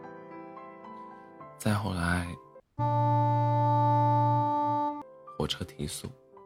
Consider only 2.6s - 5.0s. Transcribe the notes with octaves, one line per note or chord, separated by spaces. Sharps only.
A#2 D4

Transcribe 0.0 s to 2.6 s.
再后来，